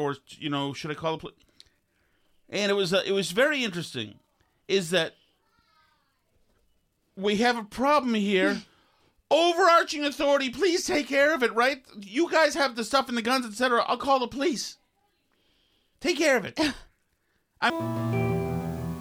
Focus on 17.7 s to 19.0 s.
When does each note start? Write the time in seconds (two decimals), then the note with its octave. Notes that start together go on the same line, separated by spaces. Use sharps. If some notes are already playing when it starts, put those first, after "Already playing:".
Already playing: E4
17.80 A#2
17.96 A#2
18.12 E2 G4
18.28 E2
18.45 B2
18.61 E2
18.77 B2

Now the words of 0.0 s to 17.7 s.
or you know should I call the police?" And it was uh, it was very interesting, is that we have a problem here. Overarching authority, please take care of it. Right? You guys have the stuff and the guns, etc. I'll call the police. Take care of it. I